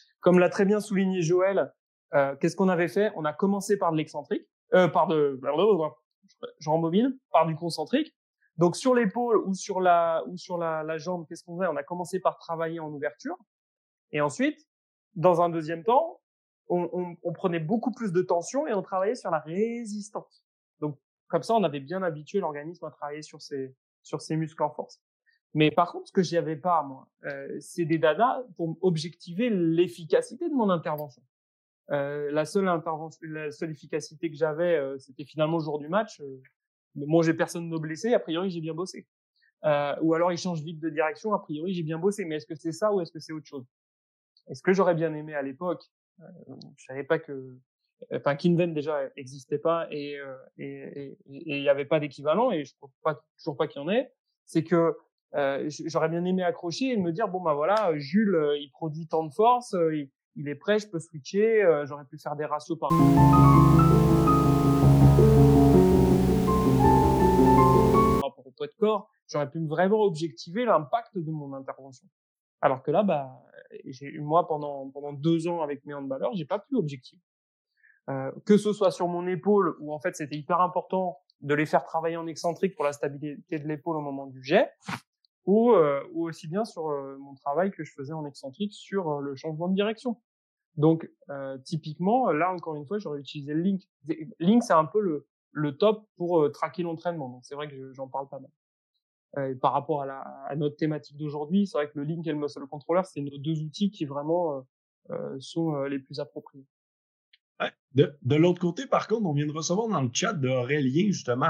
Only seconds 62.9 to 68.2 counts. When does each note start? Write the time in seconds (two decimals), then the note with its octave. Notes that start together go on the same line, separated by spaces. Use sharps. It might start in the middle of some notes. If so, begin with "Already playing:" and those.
Already playing: E3 C6
62.99 C#3
63.17 C#2 A5
63.33 C#2 D#6
63.44 C#6
63.53 E3 C6
63.73 E3
63.79 E6
63.91 A3
64.09 E3
64.26 C#3 D#6
64.45 C#3
64.64 C#3
64.82 C#2
65.01 C#2
65.18 A3
65.37 C#3
65.55 C#3
65.74 F#3
65.91 C2
66.11 F#3
66.28 A3
66.47 A3 C6
66.65 C3
66.79 G#5
66.83 C2 A5
67.02 C2
67.20 F#3 A5
67.38 C3
67.46 A5
67.56 C3 C6
67.75 A3
67.94 A3 C#6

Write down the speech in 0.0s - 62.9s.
Comme l'a très bien souligné Joël, euh, qu'est-ce qu'on avait fait? On a commencé par de l'excentrique, euh, par de, je mobile, par du concentrique. Donc sur l'épaule ou sur la ou sur la, la jambe, qu'est-ce qu'on fait On a commencé par travailler en ouverture, et ensuite, dans un deuxième temps, on, on, on, prenait beaucoup plus de tension et on travaillait sur la résistance. Donc comme ça, on avait bien habitué l'organisme à travailler sur ses sur ses muscles en force. Mais par contre, ce que j'y avais pas moi, euh, c'est des dadas pour objectiver l'efficacité de mon intervention. Euh, la seule intervention, la seule efficacité que j'avais, euh, c'était finalement le jour du match. Euh, bon, j'ai personne de blessé, a priori j'ai bien bossé. Euh, ou alors il change vite de direction, a priori j'ai bien bossé. Mais est-ce que c'est ça ou est-ce que c'est autre chose? Est-ce que j'aurais bien aimé à l'époque Je savais pas que, enfin Kinven déjà existait pas et et il y avait pas d'équivalent et je trouve pas toujours pas qu'il y en ait. C'est que j'aurais bien aimé accrocher et me dire bon bah voilà Jules il produit tant de force, il, il est prêt, je peux switcher, euh, j'aurais pu faire des ratios par